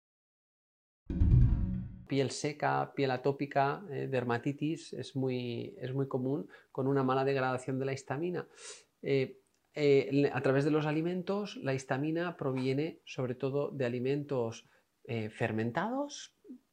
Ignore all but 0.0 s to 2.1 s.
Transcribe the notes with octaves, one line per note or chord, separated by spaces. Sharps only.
F#3
G2
B2
A#3
F#3